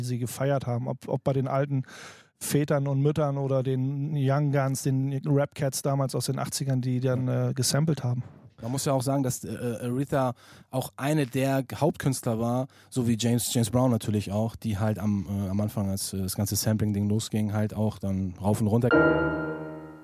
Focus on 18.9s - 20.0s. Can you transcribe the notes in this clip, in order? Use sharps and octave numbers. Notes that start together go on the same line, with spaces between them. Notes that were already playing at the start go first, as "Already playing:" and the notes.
D#2 E3 D#4 A#4 F6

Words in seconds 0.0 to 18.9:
sie gefeiert haben, ob, ob bei den alten Vätern und Müttern oder den Young Guns, den Rap Cats damals aus den 80ern, die dann äh, gesampelt haben. Man muss ja auch sagen, dass äh, Aretha auch eine der Hauptkünstler war, so wie James James Brown natürlich auch, die halt am, äh, am Anfang, als äh, das ganze Sampling-Ding losging, halt auch dann rauf und runter